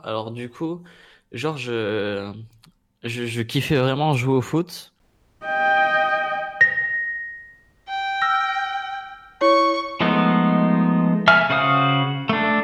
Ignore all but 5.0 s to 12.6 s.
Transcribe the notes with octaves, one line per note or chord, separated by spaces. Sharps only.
D#5 G5
A#6
G5
E6 F6 A#6
E4 C#5 C#6
F3 G#3 A3 B3 D#4
E5 G#5 F6
C#3 F#4 C5 F5 D#6
A3 D4